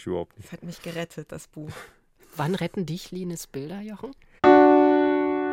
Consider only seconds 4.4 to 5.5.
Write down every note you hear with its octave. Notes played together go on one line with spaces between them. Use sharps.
D4 F#4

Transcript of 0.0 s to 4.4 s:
ich überhaupt nicht. Das hat mich gerettet, das Buch. Wann retten dich Lines Bilder, Jochen?